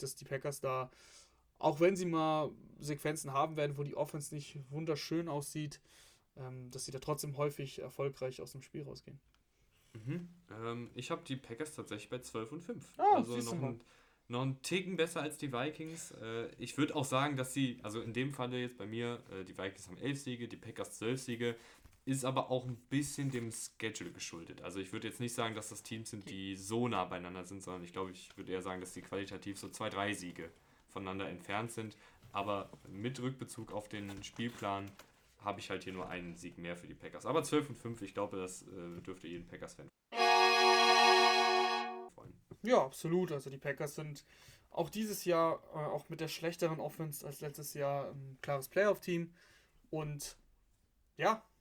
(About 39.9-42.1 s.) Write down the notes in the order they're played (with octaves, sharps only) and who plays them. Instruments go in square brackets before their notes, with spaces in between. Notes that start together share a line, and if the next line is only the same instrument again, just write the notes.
[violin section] A#3 F#4 G#5